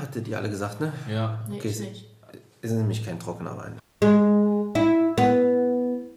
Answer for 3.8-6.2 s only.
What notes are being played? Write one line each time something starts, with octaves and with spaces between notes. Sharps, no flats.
G#3
E4
B3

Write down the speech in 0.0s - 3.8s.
Hattet ihr alle gesagt, ne? Ja. Nee, Okay, ich es- nicht. Es ist nämlich kein trockener Wein.